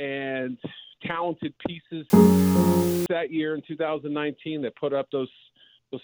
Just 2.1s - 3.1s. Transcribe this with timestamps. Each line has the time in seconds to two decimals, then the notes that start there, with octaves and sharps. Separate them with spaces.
2.13 F#2 G#4
2.55 F3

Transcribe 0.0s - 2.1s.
and talented pieces